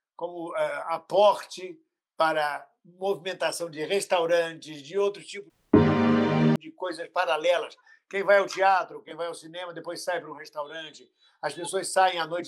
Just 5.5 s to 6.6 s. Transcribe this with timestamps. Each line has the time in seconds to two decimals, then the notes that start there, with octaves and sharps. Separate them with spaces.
5.72 G#2 D#3 A#3 D#4 G4 D5